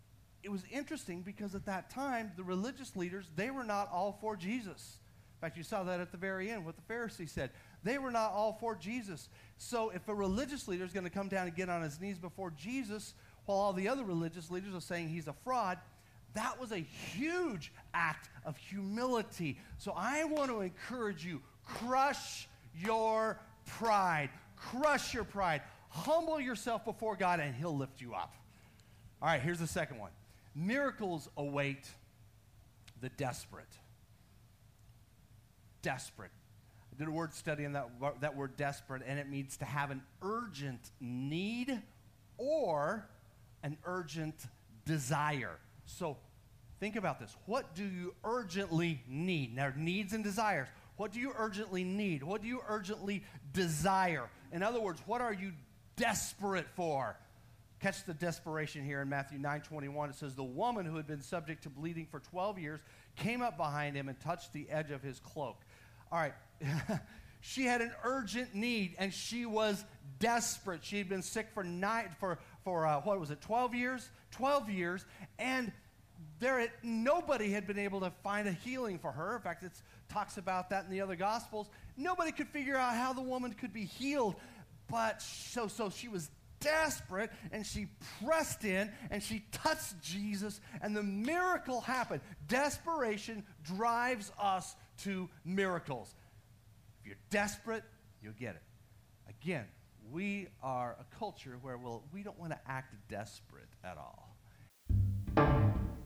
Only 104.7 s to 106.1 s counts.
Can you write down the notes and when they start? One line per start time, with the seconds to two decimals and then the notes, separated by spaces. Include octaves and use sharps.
104.90 G2
105.27 G2
105.37 D3
105.47 C3
105.56 G#2
105.75 G2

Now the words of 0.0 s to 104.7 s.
it was interesting because at that time the religious leaders they were not all for jesus. In fact you saw that at the very end what the pharisees said. They were not all for jesus. So if a religious leader is going to come down and get on his knees before jesus while all the other religious leaders are saying he's a fraud that was a huge act of humility so i want to encourage you crush your pride crush your pride humble yourself before god and he'll lift you up all right, here's the second one miracles await the desperate. Desperate. I did a word study on that, that word desperate, and it means to have an urgent need or an urgent desire. So think about this. What do you urgently need? Now, needs and desires. What do you urgently need? What do you urgently desire? In other words, what are you desperate for? Catch the desperation here in Matthew 9 21. It says, The woman who had been subject to bleeding for 12 years came up behind him and touched the edge of his cloak. All right. she had an urgent need and she was desperate. She had been sick for nine, for, for uh, what was it, 12 years? 12 years. And there nobody had been able to find a healing for her. In fact, it talks about that in the other gospels. Nobody could figure out how the woman could be healed. But so, so she was desperate and she pressed in and she touched Jesus and the miracle happened. Desperation drives us to miracles. If you're desperate, you'll get it. Again, we are a culture where well, we don't want to act desperate at all.